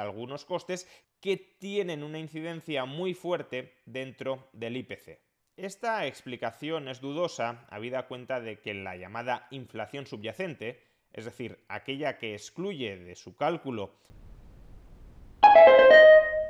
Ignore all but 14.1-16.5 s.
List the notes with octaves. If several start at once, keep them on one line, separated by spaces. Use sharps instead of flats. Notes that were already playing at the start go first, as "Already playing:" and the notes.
G#5
E5
C5
C5
D#5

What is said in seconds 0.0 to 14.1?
algunos costes que tienen una incidencia muy fuerte dentro del IPC. Esta explicación es dudosa, habida cuenta de que la llamada inflación subyacente, es decir, aquella que excluye de su cálculo